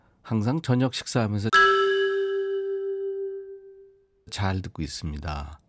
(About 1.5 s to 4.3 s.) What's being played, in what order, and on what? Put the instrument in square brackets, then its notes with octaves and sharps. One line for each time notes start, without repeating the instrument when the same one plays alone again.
[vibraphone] G4 [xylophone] E6 G#6 F#7